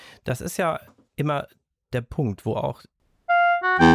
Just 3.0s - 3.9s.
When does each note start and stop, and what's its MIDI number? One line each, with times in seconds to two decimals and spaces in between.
3.29 3.55 77
3.63 3.74 66
3.79 3.93 40
3.79 3.92 79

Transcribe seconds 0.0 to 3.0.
das ist ja immer der Punkt, wo auch